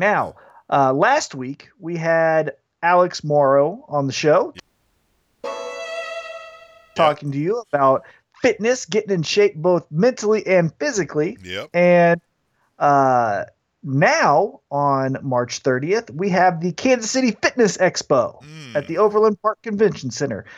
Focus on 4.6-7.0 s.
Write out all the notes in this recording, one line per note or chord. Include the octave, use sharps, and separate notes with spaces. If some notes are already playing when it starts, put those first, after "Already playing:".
B4 C#5 E5 A5